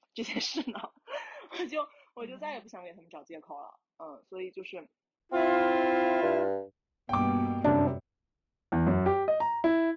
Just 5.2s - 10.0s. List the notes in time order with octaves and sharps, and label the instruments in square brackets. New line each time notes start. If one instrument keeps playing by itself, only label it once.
[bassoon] C4 [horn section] E4 F4
[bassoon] G2
[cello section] G2 B2 A#3 [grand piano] G5 D6
[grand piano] F#2 C3 G3 [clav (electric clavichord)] D4
[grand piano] E2
F#2
G4
D#5
A#5
E4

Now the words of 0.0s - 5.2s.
这些事呢？我就我就再也不想给他们找借口了。嗯，所以就是